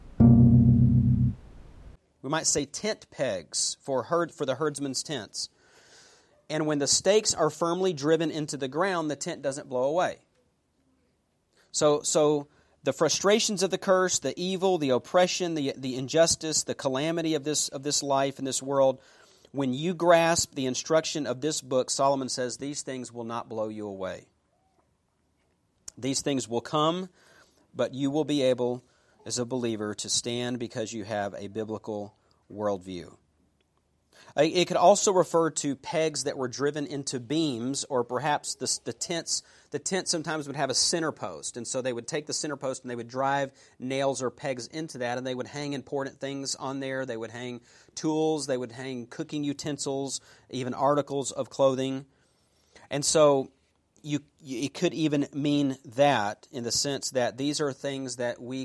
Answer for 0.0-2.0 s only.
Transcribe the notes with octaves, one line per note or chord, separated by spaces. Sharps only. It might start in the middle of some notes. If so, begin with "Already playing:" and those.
C2 F#2 B2 A#3